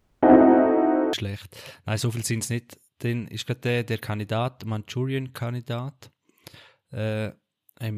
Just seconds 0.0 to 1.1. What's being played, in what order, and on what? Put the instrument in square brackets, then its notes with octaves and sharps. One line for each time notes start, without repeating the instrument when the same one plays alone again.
[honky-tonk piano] C4 D#4 E4 F#4 A4